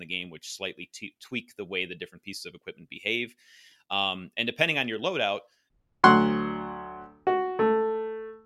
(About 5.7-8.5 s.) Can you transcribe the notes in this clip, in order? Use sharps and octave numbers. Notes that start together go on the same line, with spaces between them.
D2 F#3 F#5 C6 C#6 F#6
F#4
A3